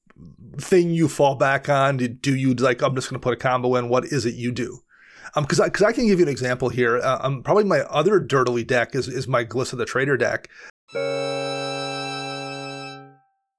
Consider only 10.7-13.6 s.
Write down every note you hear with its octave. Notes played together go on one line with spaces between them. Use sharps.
C#3 A#4 C#5 G5 E6